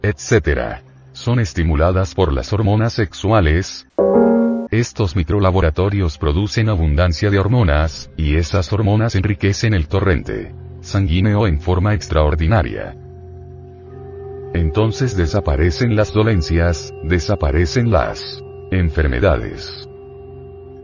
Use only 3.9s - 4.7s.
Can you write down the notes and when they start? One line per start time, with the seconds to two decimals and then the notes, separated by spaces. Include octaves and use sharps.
3.98 G3 B4 C#5
4.14 A#3 G#4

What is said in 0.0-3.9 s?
etc., son estimuladas por las hormonas sexuales,